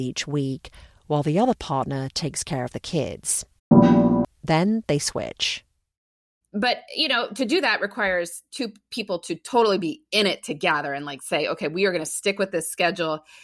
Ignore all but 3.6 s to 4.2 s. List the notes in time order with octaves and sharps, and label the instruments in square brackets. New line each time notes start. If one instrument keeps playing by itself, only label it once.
[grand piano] A#1 A#2 G3 B3 E4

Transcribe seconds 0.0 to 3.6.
each week, while the other partner takes care of the kids.